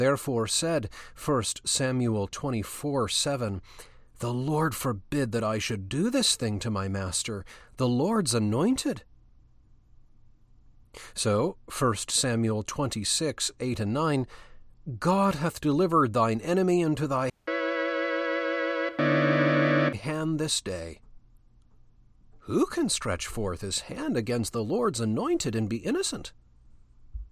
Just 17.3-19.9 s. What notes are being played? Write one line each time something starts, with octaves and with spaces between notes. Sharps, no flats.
E4 B4 C#5
D3 B3 D#4 E4 C#5 D5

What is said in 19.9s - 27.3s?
hand this day. Who can stretch forth his hand against the Lord's anointed and be innocent?